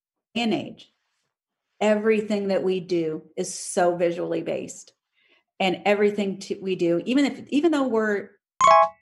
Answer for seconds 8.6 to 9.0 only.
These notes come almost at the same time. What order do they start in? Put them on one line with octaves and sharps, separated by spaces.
C6 C#6 E5 G#5